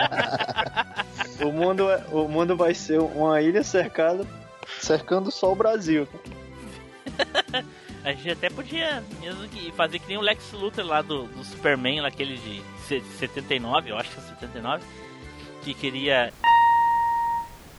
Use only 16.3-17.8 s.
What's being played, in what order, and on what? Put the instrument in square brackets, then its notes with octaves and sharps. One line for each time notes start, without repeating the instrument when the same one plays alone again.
[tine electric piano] A#5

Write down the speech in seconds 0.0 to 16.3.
O mundo, é- o mundo vai ser uma ilha cercada, cercando só o Brasil. A gente até podia mesmo que fazer que nem o Lex Luthor lá do, do Superman, lá, aquele de se- 79, eu acho que é 79, que queria.